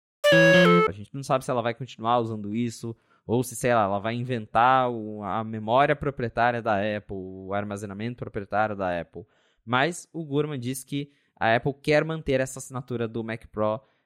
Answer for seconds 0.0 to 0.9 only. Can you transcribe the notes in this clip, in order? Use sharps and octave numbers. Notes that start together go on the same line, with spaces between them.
D5
E3 C#5
F3
A4